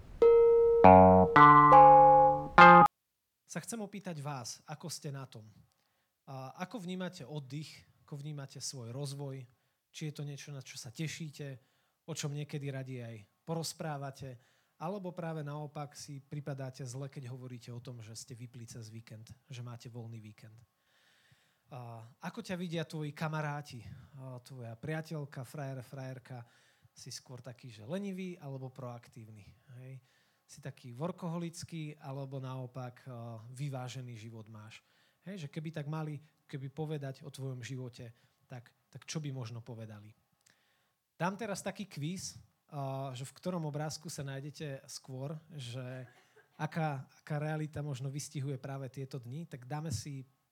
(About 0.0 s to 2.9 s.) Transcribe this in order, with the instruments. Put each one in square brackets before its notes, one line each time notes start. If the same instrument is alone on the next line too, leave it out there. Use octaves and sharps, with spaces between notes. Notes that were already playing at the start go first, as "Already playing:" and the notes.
[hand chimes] A#4
[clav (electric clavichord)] F#2
[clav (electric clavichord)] D3 [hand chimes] C6 D6 B6
[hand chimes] C5 G#5 C#6
[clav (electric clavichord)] F3 C5 [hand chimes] G#5 D#6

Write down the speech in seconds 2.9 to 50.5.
sa chcem opýtať vás, ako ste na tom. Ako vnímate oddych, ako vnímate svoj rozvoj, či je to niečo, na čo sa tešíte, o čom niekedy radi aj porozprávate, alebo práve naopak si pripadáte zle, keď hovoríte o tom, že ste vypli cez víkend, že máte voľný víkend. Ako ťa vidia tvoji kamaráti, tvoja priateľka, frajer, frajerka, si skôr taký, že lenivý alebo proaktívny. Hej? Si taký workoholický alebo naopak vyvážený život máš. Hej? Že keby tak mali, keby povedať o tvojom živote, tak, tak čo by možno povedali? Dám teraz taký kvíz, že v ktorom obrázku sa nájdete skôr, že aká, aká realita možno vystihuje práve tieto dni, tak dáme si